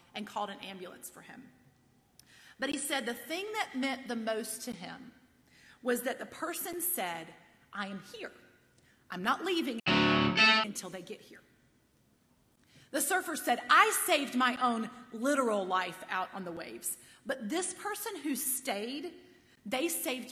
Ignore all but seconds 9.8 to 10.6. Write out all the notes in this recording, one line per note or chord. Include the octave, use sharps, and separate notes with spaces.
D2 F#3
A4 E5